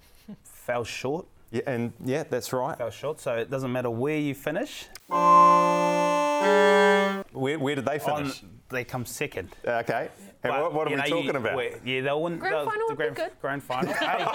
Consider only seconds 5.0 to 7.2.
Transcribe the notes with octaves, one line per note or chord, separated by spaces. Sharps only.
F3 D4 C5
G3 G#4